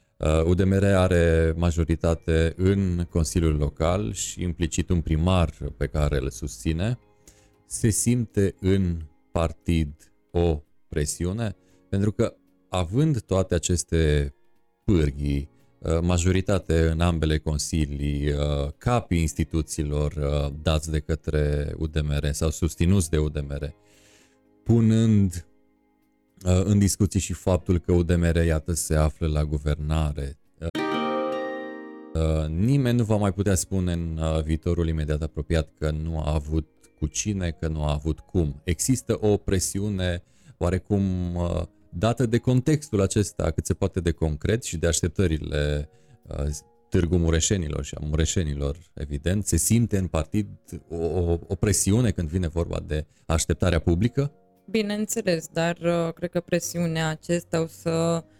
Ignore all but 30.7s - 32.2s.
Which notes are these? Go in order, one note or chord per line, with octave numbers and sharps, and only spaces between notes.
D#4 G4
A#3 C4
A#5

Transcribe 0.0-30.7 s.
UDMR are majoritate în Consiliul Local și implicit un primar pe care îl susține. Se simte în partid o presiune, pentru că având toate aceste pârghii, uh, majoritate în ambele consilii, uh, capii instituțiilor uh, dați de către UDMR sau susținuți de UDMR, punând în discuții și faptul că UDMR, iată, se află la guvernare.